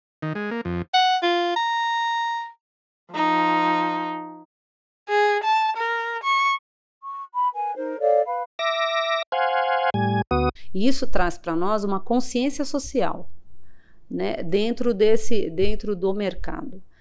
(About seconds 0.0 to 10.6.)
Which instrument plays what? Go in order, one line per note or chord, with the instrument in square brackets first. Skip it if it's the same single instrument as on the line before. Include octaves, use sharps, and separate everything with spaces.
[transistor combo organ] D#3
G#3
A#3
F2
[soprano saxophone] F#5
F4
A#5
[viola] F3 D#4
[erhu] G#4
A5
A#4
C#6
[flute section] C#6
B5
A#4 B4 G#5
D#4 A#4 C5
A4 C#5 D5 F5
B4 F5 B5
[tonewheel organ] E5 D6 A#6
C5 F5 F#5 G#5
A2 G3 G#5
D2 B3 F#4 D#6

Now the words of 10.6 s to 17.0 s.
E isso traz para nós uma consciência social, né? Dentro desse, dentro do mercado.